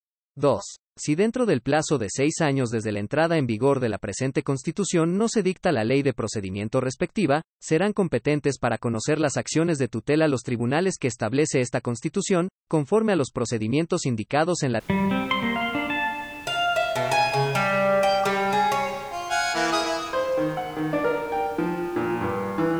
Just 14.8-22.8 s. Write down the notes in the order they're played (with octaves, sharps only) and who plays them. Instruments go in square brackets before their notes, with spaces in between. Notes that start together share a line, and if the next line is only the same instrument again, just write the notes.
[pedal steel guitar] G3
C4
C6
A#3
F5
D4
A5
[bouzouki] F5
E5
B2
G#5
C#3
G3
G5
G3
G#4
C#5
[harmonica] F4
F5 F#5 G#5
E3 A#3 E4
E4 G#4 D#6
E4
[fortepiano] C5
D#3
F#5
D#3
D4
A#4
G5
F3
A#2
G2
E3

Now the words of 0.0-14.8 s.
2. Si dentro del plazo de seis años desde la entrada en vigor de la presente Constitución no se dicta la ley de procedimiento respectiva, serán competentes para conocer las acciones de tutela los tribunales que establece esta Constitución, conforme a los procedimientos indicados en la